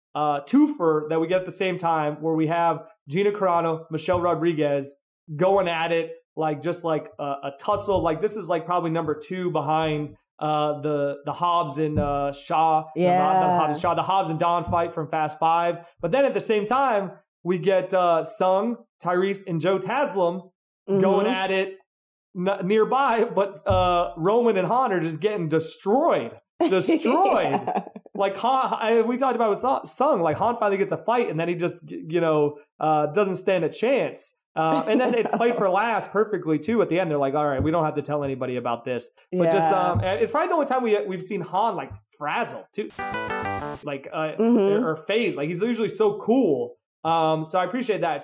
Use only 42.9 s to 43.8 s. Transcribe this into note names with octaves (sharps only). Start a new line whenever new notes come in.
G3 B3 G4
A2 B4
G3 B3 A4
G2 G4
D3 A3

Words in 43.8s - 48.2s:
like uh, Mhm. or phase. Like he's usually so cool. Um, so I appreciate that.